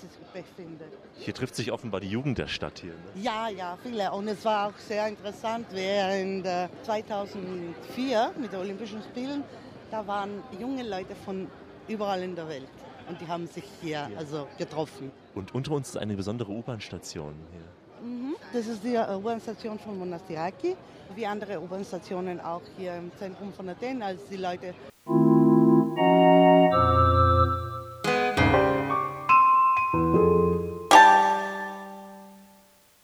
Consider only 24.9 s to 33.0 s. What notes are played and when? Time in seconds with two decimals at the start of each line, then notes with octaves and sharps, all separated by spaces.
25.09 D#3 A3 C4 E4 F4
25.97 F3 C#4 F#4 D#5 F#5 A#5
26.72 F2 A#2 C5 D6 E6
28.04 G#3 B3
28.37 D#1 G#1 C#3 C7
28.53 G4 C5 D5
28.90 C#6 D6
29.29 C6 E6 D#7 E7
29.77 D#7
29.93 E2
30.14 F2 G#4 A4
30.91 G3 G4 A5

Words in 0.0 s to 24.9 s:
sich befindet. Hier trifft sich offenbar die Jugend der Stadt hier. Ne? Ja, ja, viele. Und es war auch sehr interessant, während 2004 mit den Olympischen Spielen, da waren junge Leute von überall in der Welt und die haben sich hier also getroffen. Und unter uns ist eine besondere U-Bahn-Station hier. Mhm. Das ist die U-Bahn-Station von Monastiraki, wie andere U-Bahn-Stationen auch hier im Zentrum von Athen, als die Leute